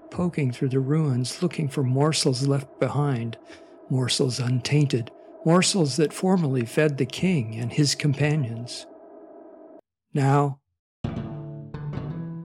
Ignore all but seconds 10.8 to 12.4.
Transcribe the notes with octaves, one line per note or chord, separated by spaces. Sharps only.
A2 C#3 E3
A2 D3
D3
B2 D3 F#3
E3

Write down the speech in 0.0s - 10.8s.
poking through the ruins looking for morsels left behind, morsels untainted, morsels that formerly fed the king and his companions. Now